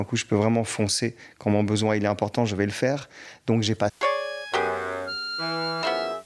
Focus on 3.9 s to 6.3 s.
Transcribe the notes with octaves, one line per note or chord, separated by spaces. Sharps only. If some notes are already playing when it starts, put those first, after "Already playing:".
G#4 C#5 D5 G#5
F#2 B3 G4 G#4
F6
E3
F#2 E3 F3 B3 G#4 E5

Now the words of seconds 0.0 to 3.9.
coup, je peux vraiment foncer. Quand mon besoin il est important, je vais le faire. Donc, j'ai pas